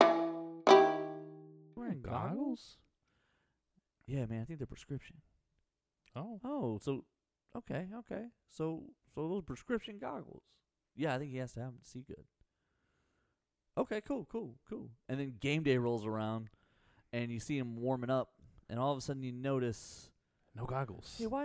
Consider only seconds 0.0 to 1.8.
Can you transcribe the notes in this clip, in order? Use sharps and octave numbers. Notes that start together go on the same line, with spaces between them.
E3
D#3 E4 G4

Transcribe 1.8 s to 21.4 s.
wearing goggles? yeah man I think they're prescription. Oh, oh so okay okay. So so those prescription goggles. Yeah I think he has to have them to see good. Okay cool cool cool. And then game day rolls around and you see him warming up and all of a sudden you notice no goggles. Hey, why